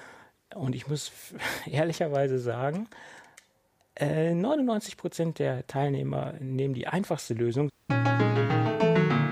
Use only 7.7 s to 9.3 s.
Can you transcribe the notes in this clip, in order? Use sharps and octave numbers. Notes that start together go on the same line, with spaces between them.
A#2 C#4
C#4
G#3
C#3
A#2 D#3
A3
E3 A3
D#3 F#3
A#2 D3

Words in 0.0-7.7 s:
Und ich muss ehrlicherweise sagen, 99 äh, Prozent der Teilnehmer nehmen die einfachste Lösung.